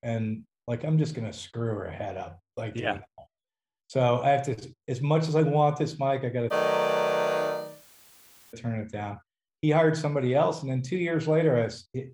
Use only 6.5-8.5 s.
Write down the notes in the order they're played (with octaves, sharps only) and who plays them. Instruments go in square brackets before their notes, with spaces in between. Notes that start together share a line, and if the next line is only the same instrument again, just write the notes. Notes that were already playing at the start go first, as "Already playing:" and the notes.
[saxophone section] D#3 F#3 A3 D#4 B4 D5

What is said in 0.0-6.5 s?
and like I'm just gonna screw her head up. Like, Yeah. So I have to, as much as I want this Mike, I got to